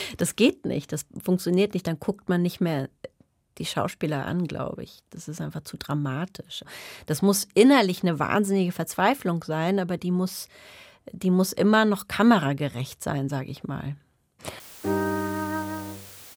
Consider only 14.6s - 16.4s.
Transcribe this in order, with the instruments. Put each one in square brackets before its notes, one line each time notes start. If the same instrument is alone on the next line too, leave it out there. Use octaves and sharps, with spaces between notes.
[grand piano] G2 G4 [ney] D#4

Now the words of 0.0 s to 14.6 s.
Das geht nicht, das funktioniert nicht, dann guckt man nicht mehr die Schauspieler an, glaube ich. Das ist einfach zu dramatisch. Das muss innerlich eine wahnsinnige Verzweiflung sein, aber die muss, die muss immer noch kameragerecht sein, sage ich mal.